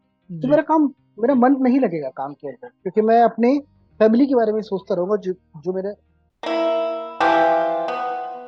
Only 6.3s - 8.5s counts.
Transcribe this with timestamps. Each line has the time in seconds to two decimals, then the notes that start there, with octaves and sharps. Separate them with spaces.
6.43 A#3 E4
7.20 E3 F3 F4 G4
7.88 B3